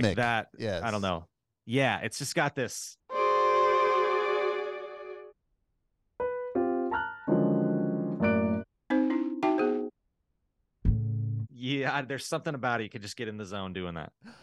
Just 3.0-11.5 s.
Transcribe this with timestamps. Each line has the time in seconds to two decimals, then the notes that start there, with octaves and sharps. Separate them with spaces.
3.13 F#4 G#4 C5 D5
6.20 B4
6.55 C4 F4 G4
6.91 A5 A#5 F6 F#6
7.27 D3 D#3 F3 F#3 G#3 C#4
8.20 F#2 A2 A#3 D5 F#6 D7
8.90 C4 D#4 C5
9.10 D4 E4
9.43 D#4 F#4 E5 G5 A5
9.58 B3 G#4 C5
10.85 A2 C#3